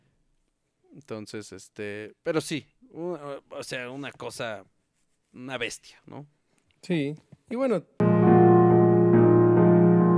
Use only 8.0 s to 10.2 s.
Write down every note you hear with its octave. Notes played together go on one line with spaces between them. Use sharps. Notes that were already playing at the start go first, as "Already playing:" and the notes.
Already playing: A#2 F3 G#3
F#4
A#2 F4
F3 G#3
A#2 D#4
F3 G#3
A#2